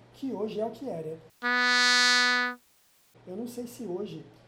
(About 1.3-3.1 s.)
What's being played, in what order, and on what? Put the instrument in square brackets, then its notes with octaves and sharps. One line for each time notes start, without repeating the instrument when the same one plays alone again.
[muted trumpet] B3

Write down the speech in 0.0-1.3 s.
que hoje é o que. Né?